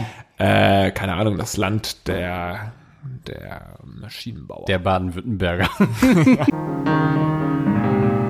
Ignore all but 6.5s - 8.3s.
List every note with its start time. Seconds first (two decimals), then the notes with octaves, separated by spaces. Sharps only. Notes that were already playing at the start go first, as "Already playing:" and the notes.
Already playing: D#3 F3
6.67 C#3
6.86 D#3
6.91 C#3
7.16 D#3
7.41 C#3
7.66 G#2
7.75 A#2
7.84 C3
8.02 A#2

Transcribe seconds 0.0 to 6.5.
Äh, keine Ahnung, das Land der, der Maschinenbauer. Der Baden-Württemberger.